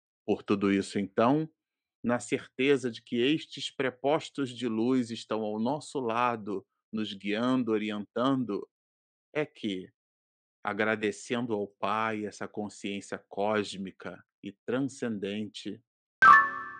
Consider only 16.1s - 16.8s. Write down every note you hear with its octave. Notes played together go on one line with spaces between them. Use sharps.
C#6 D6 E6 G6 A6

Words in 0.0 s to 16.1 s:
Por tudo isso, então, na certeza de que estes prepostos de luz estão ao nosso lado, nos guiando, orientando, é que, agradecendo ao Pai essa consciência cósmica e transcendente,